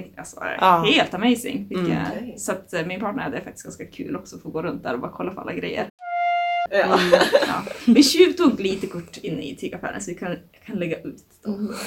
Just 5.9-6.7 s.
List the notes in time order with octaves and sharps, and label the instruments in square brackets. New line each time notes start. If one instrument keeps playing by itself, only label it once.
[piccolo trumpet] F5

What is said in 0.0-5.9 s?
Alltså, Ja. Helt amazing! Vilka, Mm. Så att eh, min partner hade faktiskt ganska kul också att få gå runt där och bara kolla på alla grejer.